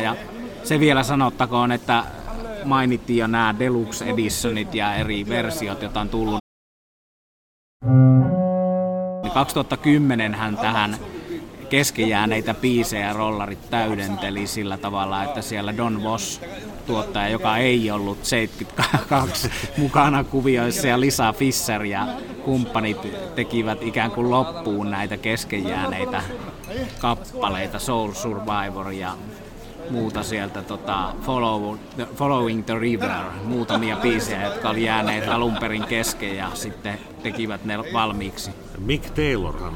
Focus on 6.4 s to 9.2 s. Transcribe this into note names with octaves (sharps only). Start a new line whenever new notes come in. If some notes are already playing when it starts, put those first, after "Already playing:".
C3
F#3